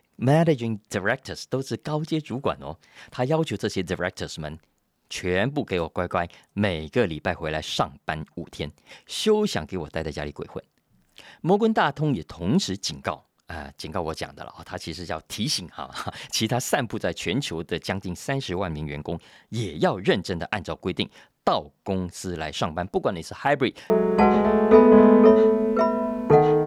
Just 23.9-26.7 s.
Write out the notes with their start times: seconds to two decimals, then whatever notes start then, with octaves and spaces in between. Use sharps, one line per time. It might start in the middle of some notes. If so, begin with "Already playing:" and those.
Already playing: F#3 G#3 E4 A4 E5
24.18 G#3 F#4 B4 F#5 A5
24.34 G#3
24.45 A3
24.71 B3 A4 E5 G#5 B5
24.92 G#3
24.98 A3
25.24 A4 C#5 E5 B5
25.77 B4 E5 B5
26.30 D#3 D#4 A4 D#5 F#5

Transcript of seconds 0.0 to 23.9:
Managing directors 都是高阶主管哦，他要求这些 directors 们 全部给我乖乖，每个礼拜回来上班五天，休想给我待在家里鬼混。摩根大通也同时警告，啊，警告我讲的了啊，他其实要提醒哈，其他散布在全球的将近三十万名员工，也要认真的按照规定。到公司来上班，不管你是 hybrid